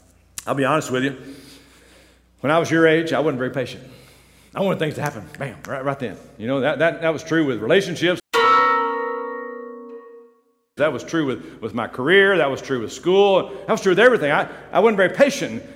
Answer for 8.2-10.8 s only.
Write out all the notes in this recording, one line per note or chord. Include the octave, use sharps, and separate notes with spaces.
B3 C#4 A#4 E6